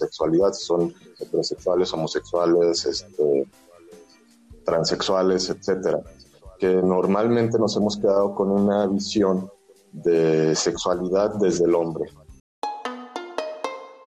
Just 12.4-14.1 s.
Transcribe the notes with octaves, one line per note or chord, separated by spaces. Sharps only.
G#5
B3
F4
D#5
C5